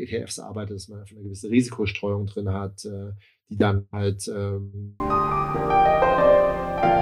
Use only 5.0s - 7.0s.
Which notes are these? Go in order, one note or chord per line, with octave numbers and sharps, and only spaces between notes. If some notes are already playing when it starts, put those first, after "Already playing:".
Already playing: D2 D3 G3 D4 G4 C6
D#6
D6
F3 A#3 D4 G4 A#4
G5
D#5
C5
F3 C4 G4 C5 D5 D#5
G5
A#2 F3 A#3 F4 F5